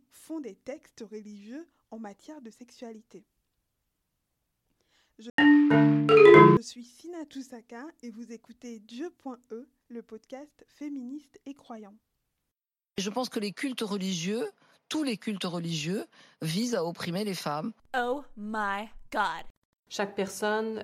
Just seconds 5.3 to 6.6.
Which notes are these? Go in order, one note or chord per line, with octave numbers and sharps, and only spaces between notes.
D4
D3 A3 D4
A4
G#4
F4
D3 F3 G#3 E4